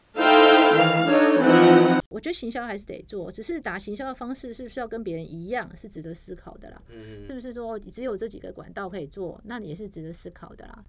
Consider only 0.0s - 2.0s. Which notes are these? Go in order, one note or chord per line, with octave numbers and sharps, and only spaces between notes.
D#4 E4 A4 C5 F5 G5
D#3 E3 F5
D4 D#4 A4 C#5
E3 F3 C4 D#4 F#5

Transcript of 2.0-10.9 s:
我觉得行销还是得做，只是打行销的方式是不是要跟别人一样，是值得思考的啦。嗯是不是说只有这几个管道可以做，那也是值得思考的啦？